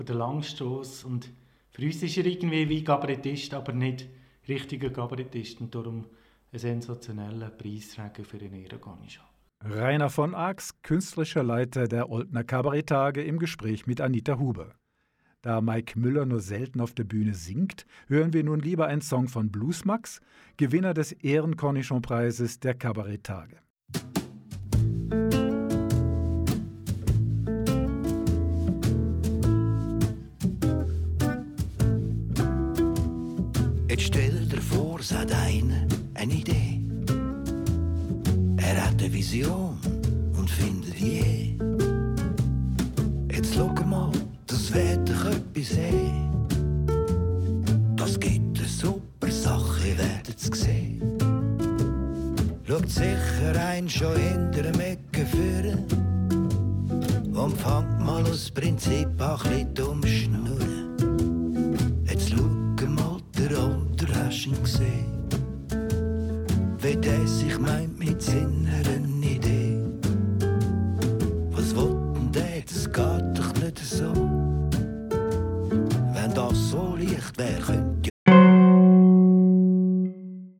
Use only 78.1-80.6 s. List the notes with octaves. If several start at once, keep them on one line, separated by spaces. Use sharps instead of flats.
F#3 C5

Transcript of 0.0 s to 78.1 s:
der Langstrasse. Und für uns ist er irgendwie wie Kabarettist, aber nicht richtiger Kabarettist. Und darum ein sensationeller Preisträger für den Ehrengarnischer. Rainer von Ax, künstlerischer Leiter der Oldner Kabaretttage, im Gespräch mit Anita Huber. Da Mike Müller nur selten auf der Bühne singt, hören wir nun lieber einen Song von Bluesmax, Gewinner des Ehrenkornichon-Preises der Kabaretttage. Jetzt stell dir vor, sagt einer eine Idee. Er hat eine Vision und findet je. Jetzt schau mal das wird doch etwas sehen. Das gibt eine super Sache, ihr werdet es sehen. Schaut sicher ein schon in der Mecke führen und fangt mal aus Prinzip an, ein dumm schnurren. Jetzt schau mal, der ihn gesehen, wie der sich meint mit seiner Idee. Was will denn der, das geht doch nicht so das so leicht wäre, könnte